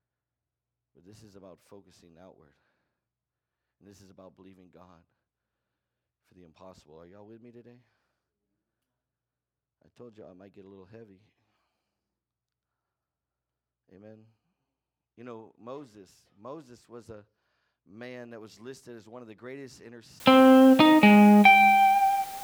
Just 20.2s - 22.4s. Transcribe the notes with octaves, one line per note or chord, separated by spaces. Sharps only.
C4
D#4
G#3
G5